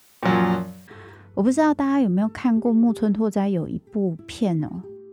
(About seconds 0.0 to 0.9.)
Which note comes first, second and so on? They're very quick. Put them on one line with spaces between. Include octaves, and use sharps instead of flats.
A#2 F#3 F#2 F3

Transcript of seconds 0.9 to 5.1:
我不知道大家有没有看过木村拓哉有一部片哦。